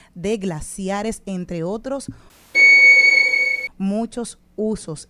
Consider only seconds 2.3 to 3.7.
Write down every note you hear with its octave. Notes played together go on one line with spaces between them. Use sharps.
C#7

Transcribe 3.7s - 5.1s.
muchos usos.